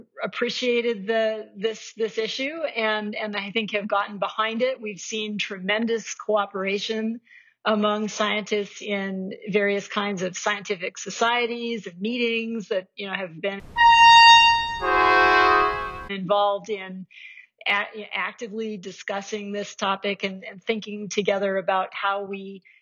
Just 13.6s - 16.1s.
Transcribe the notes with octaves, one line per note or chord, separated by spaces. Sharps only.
A#5
E4 F#4 G#4 C5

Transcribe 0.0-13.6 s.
appreciated the this this issue and and I think have gotten behind it. We've seen tremendous cooperation among scientists in various kinds of scientific societies and meetings that you know have been